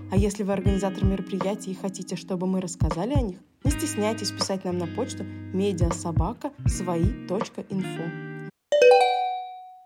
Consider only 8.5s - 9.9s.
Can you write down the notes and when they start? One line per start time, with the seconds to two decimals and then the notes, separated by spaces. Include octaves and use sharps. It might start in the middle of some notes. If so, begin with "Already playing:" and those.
8.72 D5
8.82 B4
8.91 G5
9.01 F#5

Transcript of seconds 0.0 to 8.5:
А если вы организатор мероприятий и хотите, чтобы мы рассказали о них, не стесняйтесь писать нам на почту свои.инфо.